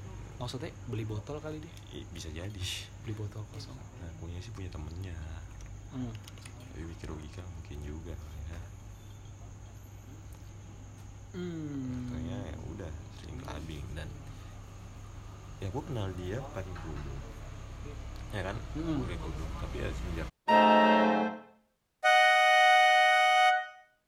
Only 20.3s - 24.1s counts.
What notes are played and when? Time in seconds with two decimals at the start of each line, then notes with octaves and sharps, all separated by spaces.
20.49 G#2 C#3 F#3 A3 C5 D#5 A#5
22.04 D#5 F#5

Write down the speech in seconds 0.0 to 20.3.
Maksudnya beli botol kali I- bisa jadi. Beli botol kosong. Nah punya sih punya temennya. Hmm. tapi mikir logika mungkin juga ya. Hmm. Katanya ya udah sering clubbing dan ya gue kenal dia pakai kerudung ya kan? Hmm. kerudung tapi ya semenjak